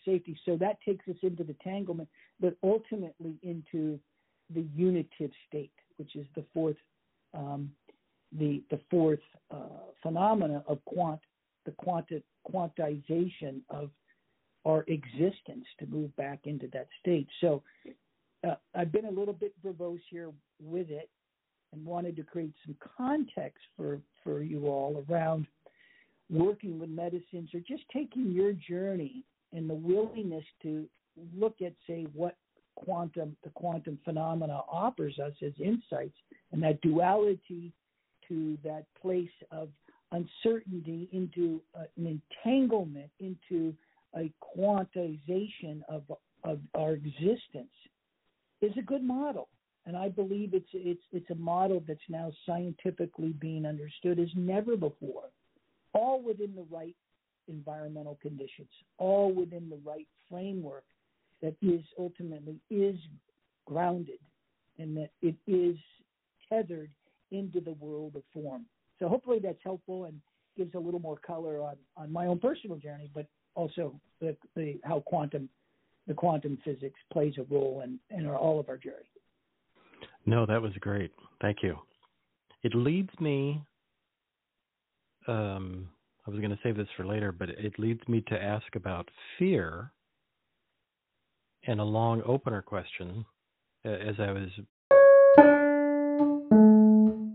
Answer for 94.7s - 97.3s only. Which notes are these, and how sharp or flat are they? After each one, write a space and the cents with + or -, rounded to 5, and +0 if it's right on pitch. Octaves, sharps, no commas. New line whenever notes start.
C#5 -5
D4 -20
A3 -35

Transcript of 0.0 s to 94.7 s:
safety. So that takes us into the tanglement, but ultimately into the unitive state, which is the fourth, um, the, the fourth uh, phenomena of quant, the quanti- quantization of our existence to move back into that state. So uh, I've been a little bit verbose here with it and wanted to create some context for, for you all around working with medicines or just taking your journey and the willingness to look at, say, what quantum, the quantum phenomena offers us as insights and that duality to that place of uncertainty into uh, an entanglement into a quantization of, of our existence is a good model and I believe it's it's it's a model that's now scientifically being understood as never before, all within the right environmental conditions, all within the right framework that is ultimately is grounded and that it is tethered into the world of form. So hopefully that's helpful and gives a little more color on, on my own personal journey, but also the, the how quantum the quantum physics plays a role in, in our, all of our journey. No, that was great. Thank you. It leads me, um, I was going to save this for later, but it leads me to ask about fear and a long opener question as I was